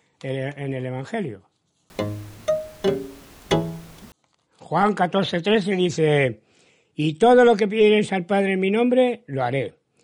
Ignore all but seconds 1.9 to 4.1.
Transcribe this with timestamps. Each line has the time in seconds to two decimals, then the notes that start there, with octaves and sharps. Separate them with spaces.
1.99 G#2
2.48 D#5
2.84 C#3 G3
3.51 E3 E4 G#4 A4 C#5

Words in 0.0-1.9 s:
en el Evangelio.